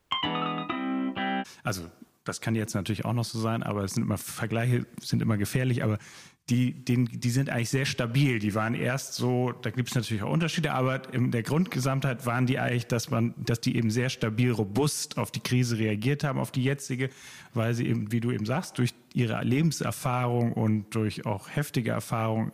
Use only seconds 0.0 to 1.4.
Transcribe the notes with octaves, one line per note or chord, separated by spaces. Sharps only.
C6
E3 G#3 B3 D4 B5
D#6
E6
D#6
D#6
G3 C4 E4 D#6
G3 C4 E4